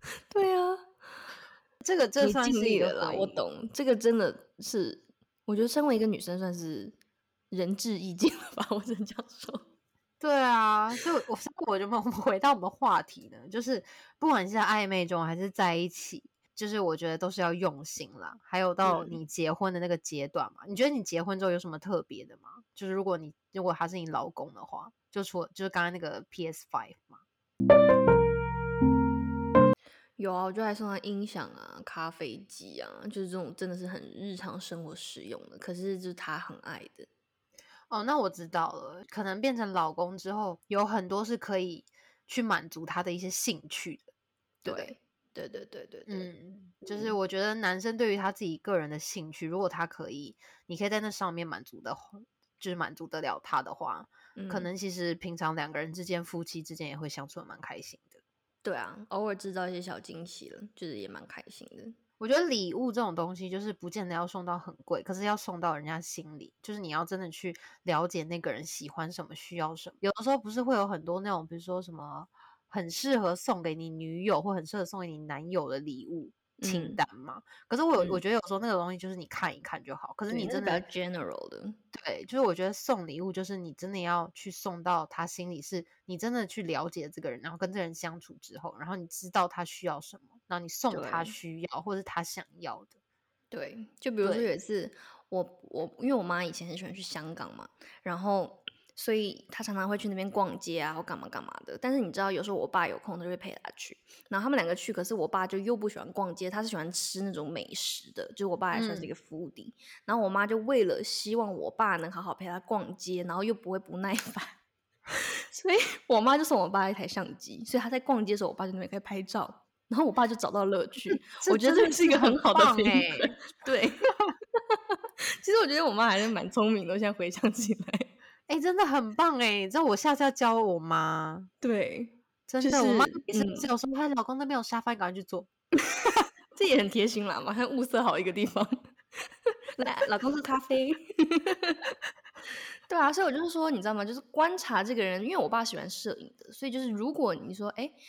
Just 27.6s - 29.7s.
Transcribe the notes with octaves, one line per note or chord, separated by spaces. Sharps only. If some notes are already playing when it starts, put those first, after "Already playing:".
Already playing: A#2 G3 C4 E4
D5
C5
C2 C3 F3 A#4
E2 D3 A3 C4
C3 G3 A#3 D4 C5